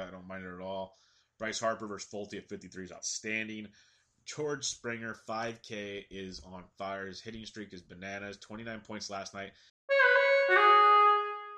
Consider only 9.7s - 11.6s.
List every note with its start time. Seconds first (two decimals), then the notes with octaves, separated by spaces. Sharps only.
9.90 C#5
10.03 B4
10.16 C#5
10.50 F#4
10.56 G#4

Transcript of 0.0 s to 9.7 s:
I don't mind it at all. Bryce Harper versus Folty at 53 is outstanding. George Springer, 5K, is on fire. His hitting streak is bananas. 29 points last night.